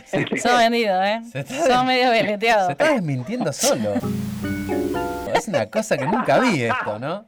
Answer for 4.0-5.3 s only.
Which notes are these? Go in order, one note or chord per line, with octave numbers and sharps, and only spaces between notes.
G2 C3 F#3 G#3
A1 F#2 G3 D4 F#6 C#7
C#4 D4 F4 F#4 G#4
C2 B4 F5 A5 F6